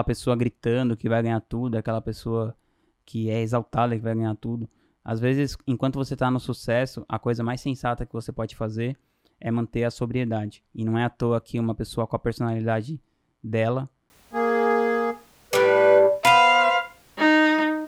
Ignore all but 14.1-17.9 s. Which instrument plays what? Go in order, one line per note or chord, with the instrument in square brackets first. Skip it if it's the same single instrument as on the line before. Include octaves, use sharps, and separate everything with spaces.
[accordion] A#3 G#4
[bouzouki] A2 G3 [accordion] B4
[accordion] B3 [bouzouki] B4 C5 [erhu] F5
[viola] D#4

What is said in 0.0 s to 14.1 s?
pessoa gritando que vai ganhar tudo, é aquela pessoa que é exaltada que vai ganhar tudo. Às vezes, enquanto você está no sucesso, a coisa mais sensata que você pode fazer é manter a sobriedade. E não é à toa que uma pessoa com a personalidade dela